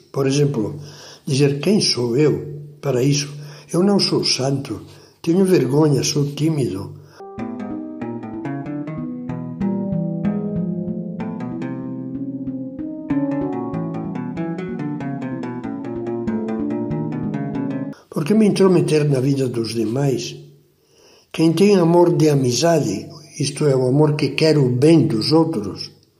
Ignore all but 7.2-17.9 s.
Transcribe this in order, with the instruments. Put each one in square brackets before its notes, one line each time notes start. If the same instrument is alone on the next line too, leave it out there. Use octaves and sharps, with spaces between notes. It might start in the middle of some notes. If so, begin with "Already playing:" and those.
Already playing: [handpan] G4
[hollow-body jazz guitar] A2 [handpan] B3
[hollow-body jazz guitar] G#2
[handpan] D#4
[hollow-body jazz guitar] A#2 [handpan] C4
[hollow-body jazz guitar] A2
[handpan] E4
[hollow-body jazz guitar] C#3
[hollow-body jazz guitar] D3 [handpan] F#3
[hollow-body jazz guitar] D#3
[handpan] B3
[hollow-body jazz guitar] B2 [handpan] E3
[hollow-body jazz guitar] A#2 [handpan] G3
[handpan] E3
[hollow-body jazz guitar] G#2 [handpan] G#3
[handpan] F3
A3
[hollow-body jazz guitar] A2 [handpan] B3
[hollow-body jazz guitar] B2
[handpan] E4
[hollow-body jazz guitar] C3
[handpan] G#3
C#4
C4
D#4
[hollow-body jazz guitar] D3 [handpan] C#4
[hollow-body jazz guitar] D3
[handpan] F#4
[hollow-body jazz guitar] A#2
[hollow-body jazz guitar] A2 [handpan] E3
[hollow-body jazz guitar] A2
[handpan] G3
[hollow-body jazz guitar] B2
[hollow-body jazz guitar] E3 [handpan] F3
[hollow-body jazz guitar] F#3
[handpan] A#3
[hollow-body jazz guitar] D3
[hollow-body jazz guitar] C#3 [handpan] B3
[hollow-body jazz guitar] C3
[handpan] E4
[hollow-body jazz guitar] B2
[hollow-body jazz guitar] A2 [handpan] C#4
[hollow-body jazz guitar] A#2
[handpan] F4
[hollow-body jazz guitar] A#2
[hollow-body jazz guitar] G#2 [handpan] A3
[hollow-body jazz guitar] A2
[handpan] D4
[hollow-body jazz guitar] A#2
[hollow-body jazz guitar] A#2 [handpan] D#3
[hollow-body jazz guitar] B2
[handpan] G#3
[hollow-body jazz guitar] C#3
[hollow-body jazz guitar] B2 [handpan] C#4
[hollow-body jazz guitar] C3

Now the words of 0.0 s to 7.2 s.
Por exemplo, dizer: Quem sou eu para isso? Eu não sou santo, tenho vergonha, sou tímido